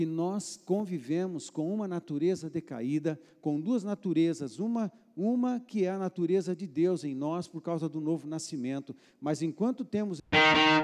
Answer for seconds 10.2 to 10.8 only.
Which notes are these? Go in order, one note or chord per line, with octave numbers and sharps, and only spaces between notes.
D#3
D#3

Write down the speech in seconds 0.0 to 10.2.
nós convivemos com uma natureza decaída, com duas naturezas, uma uma que é a natureza de Deus em nós por causa do novo nascimento, mas enquanto temos